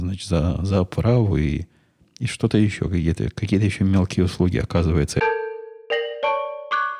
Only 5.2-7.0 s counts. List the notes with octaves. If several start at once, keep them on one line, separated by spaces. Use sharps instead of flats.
A4 A#4 A5 G6 G#6
A#4 D5 G5 A#6 F#7
C#5 D5 A5 C#6 D7
C#6 D6 F#6 G#6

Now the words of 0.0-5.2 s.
значит, за, за оправу и, и что-то еще, какие-то какие еще мелкие услуги, оказывается,